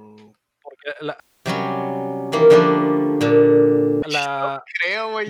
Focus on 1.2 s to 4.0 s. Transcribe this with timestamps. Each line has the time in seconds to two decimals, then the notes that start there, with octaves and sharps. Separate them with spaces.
1.46 C3 F#3 G3 C#4
2.32 D#3 E3 A#3
2.50 D3 F3 G3 A3 A#3 D4
3.21 A#2 D3